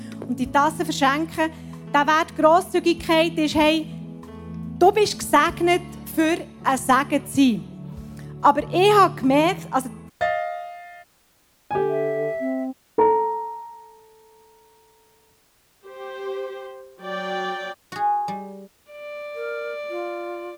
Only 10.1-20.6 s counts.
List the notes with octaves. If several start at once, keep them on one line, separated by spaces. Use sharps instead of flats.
D#5 F5 A6
D3 G4 G#5
E5
C4
A4 A#5
G4 C5
F#3 D5 G5
F#4 G#4
G3
D5
A#4
F4